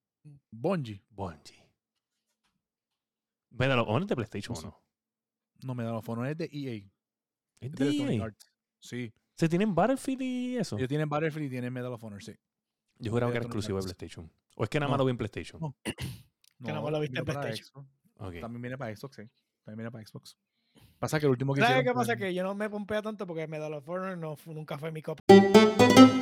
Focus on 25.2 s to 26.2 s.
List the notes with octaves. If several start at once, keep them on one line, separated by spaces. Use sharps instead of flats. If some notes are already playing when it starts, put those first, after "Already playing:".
G3 G4
A3 A4
B3 B4
B4
C4 C5